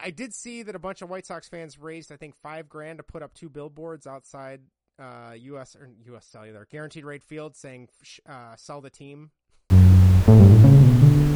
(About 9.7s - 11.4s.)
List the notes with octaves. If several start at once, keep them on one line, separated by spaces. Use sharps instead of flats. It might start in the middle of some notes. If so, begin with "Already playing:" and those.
Already playing: F#2
A2
G2
A2
C#3
B2
D3